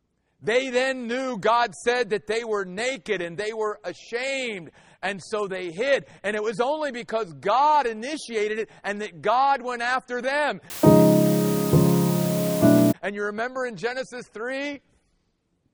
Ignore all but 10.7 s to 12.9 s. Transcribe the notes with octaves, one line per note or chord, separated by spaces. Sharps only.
C#3 F3 G#3 D#4
C#3 F3 G#3
B2 F#3 A3 D4 E4